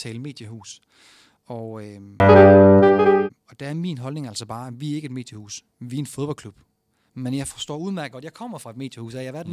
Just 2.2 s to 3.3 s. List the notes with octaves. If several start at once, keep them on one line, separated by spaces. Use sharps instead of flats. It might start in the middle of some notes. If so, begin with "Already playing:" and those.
Already playing: G2
G#4
G4
G4
G#4
G4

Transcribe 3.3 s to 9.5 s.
og der er min holdning altså bare, at vi er ikke et mediehus. Vi er en fodboldklub. Men jeg forstår udmærket godt, jeg kommer fra et mediehus, og jeg har været mm.